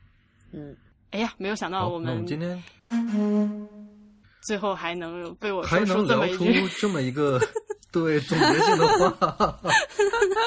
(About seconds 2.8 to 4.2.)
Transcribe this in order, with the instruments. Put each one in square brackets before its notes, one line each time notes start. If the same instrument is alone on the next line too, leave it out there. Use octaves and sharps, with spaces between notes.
[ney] A#3
G#3